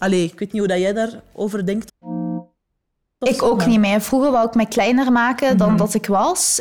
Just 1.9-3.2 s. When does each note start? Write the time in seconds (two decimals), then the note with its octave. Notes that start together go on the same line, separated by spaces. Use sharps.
2.04 F3 A#3 D#4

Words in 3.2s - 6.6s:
Of Ik zo, ook maar- niet meer. Vroeger wou ik mij kleiner maken dan dat ik was.